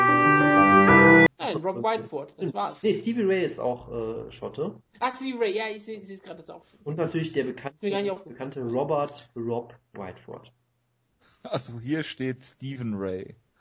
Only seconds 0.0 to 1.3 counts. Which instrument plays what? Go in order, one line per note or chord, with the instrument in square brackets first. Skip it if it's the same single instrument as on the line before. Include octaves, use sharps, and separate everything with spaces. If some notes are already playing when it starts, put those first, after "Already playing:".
Already playing: [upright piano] B2 [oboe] G4
[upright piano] D4
D3
D4
G2
G3
[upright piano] C2 [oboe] B4
[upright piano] E3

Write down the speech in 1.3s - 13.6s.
Nein, Rob Whiteford, das war's. Nee, Stevie Ray ist auch äh, Schotte. Ach, Stevie Ray, ja, ich sehe ich sehe es gerade das auch. Und natürlich der bekannte, bekannte Robert Rob Whiteford. Also hier steht Stephen Ray.